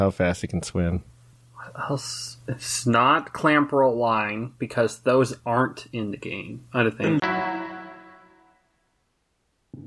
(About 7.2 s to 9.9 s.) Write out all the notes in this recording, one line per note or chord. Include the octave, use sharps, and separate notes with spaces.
F#3 E4 E5